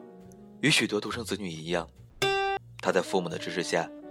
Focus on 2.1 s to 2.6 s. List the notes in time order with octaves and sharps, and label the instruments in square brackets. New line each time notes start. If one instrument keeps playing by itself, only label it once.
[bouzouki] G4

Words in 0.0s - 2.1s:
与许多独生子女一样，